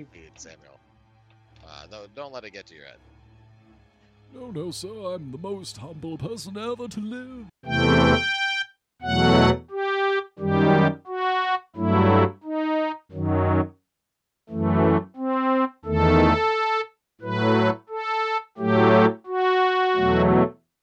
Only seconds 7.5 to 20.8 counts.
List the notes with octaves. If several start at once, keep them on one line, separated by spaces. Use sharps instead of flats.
E2 C3 E3 A3 G5
E2 B2 F#3 A3 F#5
G4
F#2 D#3 G3 G4
F#4
G2 F#3 A3 E4
D#4
F#2 D#3 F#3
F#2 E3 A3
C4
E2 D#3 A3 A4
A2 F#3 A3 B4
A4
A2 F#3 A3 G4
F#4
E2 B2 F#3 A3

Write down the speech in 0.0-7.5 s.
Indeed, Samuel. Uh, no, don't let it get to your head. No, no, sir. I'm the most humble person ever to live.